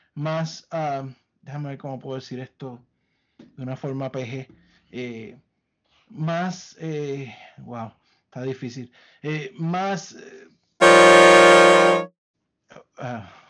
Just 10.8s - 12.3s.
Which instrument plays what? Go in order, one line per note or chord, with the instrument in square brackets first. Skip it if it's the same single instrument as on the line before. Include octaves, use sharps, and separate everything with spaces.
[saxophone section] F3 G3 D#4 F4 A#4 C#5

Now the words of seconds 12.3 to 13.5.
ah,